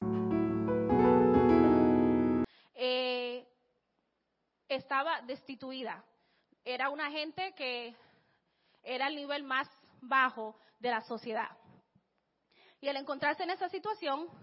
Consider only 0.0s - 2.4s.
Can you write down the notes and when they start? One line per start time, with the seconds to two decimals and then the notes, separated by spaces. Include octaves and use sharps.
0.01 A2 F#3
0.31 E4
0.45 A2 F#3
0.68 B4
0.89 E2 B2 F#3 G#4
0.99 A4
1.04 B4
1.19 A4
1.34 E2 B2 F#3 G#4
1.49 E4
1.64 D#4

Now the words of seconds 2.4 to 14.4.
eh, estaba destituida. Era una gente que era el nivel más bajo de la sociedad. Y al encontrarse en esa situación,